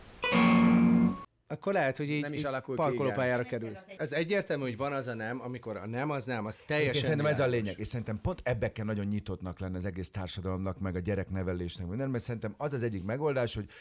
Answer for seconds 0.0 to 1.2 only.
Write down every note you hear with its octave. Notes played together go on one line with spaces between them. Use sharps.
B4
F#2 F3 A#3 C#5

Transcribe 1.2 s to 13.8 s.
akkor lehet, hogy így, Nem is alakul parkolópályára kerülsz. Ez egyértelmű, hogy van az a nem, amikor a nem az nem, az Én teljesen szerintem ez a lényeg, és szerintem pont ebbe kell nagyon nyitottnak lenni az egész társadalomnak, meg a gyereknevelésnek, minden, mert szerintem az az egyik megoldás, hogy